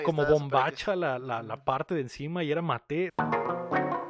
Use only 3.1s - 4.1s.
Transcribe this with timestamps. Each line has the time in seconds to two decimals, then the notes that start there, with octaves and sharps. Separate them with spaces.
3.19 A#1 D#2 F#5 A5
3.32 F4 G#4 A#4 C#5
3.45 B2 F3
3.71 D3 F#3 C4 D#4 F#4
3.92 F4 B4